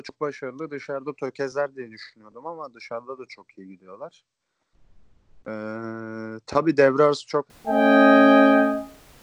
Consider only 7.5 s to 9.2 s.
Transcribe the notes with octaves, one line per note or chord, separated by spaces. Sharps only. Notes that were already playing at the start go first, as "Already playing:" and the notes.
A3 C#4 D#5 G5 G#5